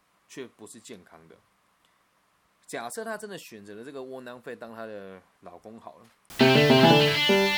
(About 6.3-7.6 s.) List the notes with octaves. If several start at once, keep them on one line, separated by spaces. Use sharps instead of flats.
C3 A3
C4
D3 A3
C3 C4
C4
E3 D4
D3
A3
E4
D4
G3